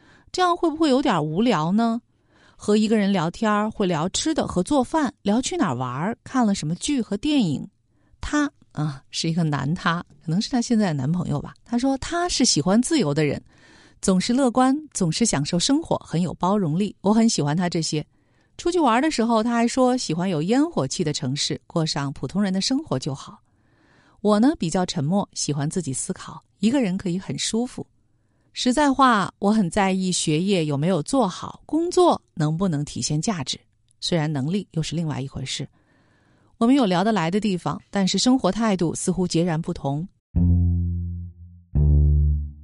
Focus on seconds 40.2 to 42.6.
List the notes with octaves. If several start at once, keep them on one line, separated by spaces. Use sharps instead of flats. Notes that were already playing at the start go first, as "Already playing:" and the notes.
F2
D2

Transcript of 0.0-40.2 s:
这样会不会有点无聊呢？和一个人聊天会聊吃的和做饭，聊去哪儿玩，看了什么剧和电影。他啊是一个男，他可能是他现在的男朋友吧。他说他是喜欢自由的人，总是乐观，总是享受生活，很有包容力。我很喜欢他这些。出去玩的时候，他还说喜欢有烟火气的城市，过上普通人的生活就好。我呢比较沉默，喜欢自己思考，一个人可以很舒服。实在话，我很在意学业有没有做好，工作能不能体现价值。虽然能力又是另外一回事。我们有聊得来的地方，但是生活态度似乎截然不同。